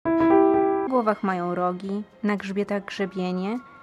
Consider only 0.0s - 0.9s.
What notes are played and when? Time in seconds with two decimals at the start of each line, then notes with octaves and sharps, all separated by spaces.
0.05 E4
0.20 E4
0.30 G4
0.54 G4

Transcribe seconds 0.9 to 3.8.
głowach mają rogi, na grzbietach grzebienie,